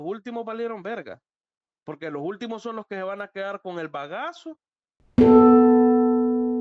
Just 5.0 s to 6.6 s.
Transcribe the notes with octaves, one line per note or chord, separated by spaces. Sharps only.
B3 A4